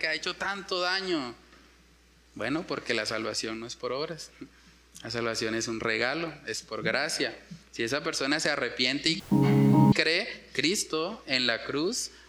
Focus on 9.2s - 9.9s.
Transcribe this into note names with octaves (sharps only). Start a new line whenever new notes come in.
C#3 G#3 D#4
C#3 G#3 D#4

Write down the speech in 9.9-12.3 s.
cree, Cristo en la cruz